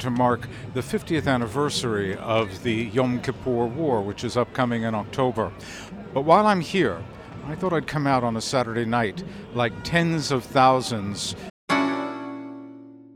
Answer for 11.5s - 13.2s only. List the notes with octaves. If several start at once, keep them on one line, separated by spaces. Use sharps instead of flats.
A#2 C#4 D4 E4 F#4 F#5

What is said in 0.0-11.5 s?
to mark the 50th anniversary of the Yom Kippur War, which is upcoming in October. But while I'm here, I thought I'd come out on a Saturday night, like tens of thousands,